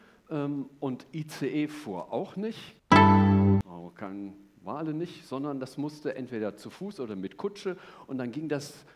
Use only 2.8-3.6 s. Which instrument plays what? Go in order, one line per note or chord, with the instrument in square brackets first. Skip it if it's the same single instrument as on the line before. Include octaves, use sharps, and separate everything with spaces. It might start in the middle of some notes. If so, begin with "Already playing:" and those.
[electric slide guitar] G2 [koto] E4 A4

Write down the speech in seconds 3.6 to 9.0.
aber kein Wale nicht, sondern das musste entweder zu Fuß oder mit Kutsche und dann ging das